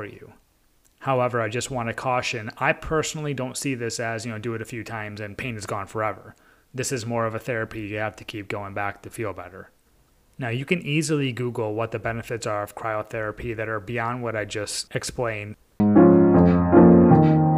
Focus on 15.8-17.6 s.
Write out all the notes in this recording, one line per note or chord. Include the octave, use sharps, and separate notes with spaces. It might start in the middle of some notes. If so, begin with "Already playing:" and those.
Already playing: G#2
F3 C#4 F4
F2
F3 A#3 C#4 F4
D#3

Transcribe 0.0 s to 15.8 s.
you. However, I just want to caution I personally don't see this as, you know, do it a few times and pain is gone forever. This is more of a therapy you have to keep going back to feel better. Now, you can easily Google what the benefits are of cryotherapy that are beyond what I just explained,